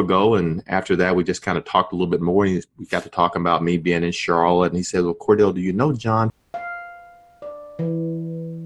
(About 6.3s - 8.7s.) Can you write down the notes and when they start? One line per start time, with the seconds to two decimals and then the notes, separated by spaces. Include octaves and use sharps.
6.54 F5
7.42 D5
7.79 E3